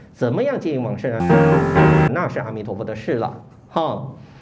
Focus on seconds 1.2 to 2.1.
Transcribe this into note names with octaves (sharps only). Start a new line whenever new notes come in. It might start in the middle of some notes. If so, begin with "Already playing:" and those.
Already playing: F2
D#3 A#3 C#4
F1
D#2 D#3 F#3